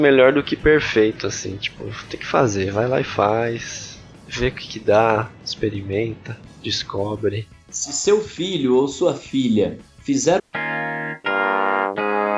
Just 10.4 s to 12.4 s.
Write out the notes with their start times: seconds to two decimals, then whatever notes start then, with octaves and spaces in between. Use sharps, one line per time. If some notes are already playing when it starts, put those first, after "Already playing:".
10.55 D#3 A#3 C#4 F4
11.26 G2 A#3 F4 A#4
11.97 G#2 G#3 C#4 G#4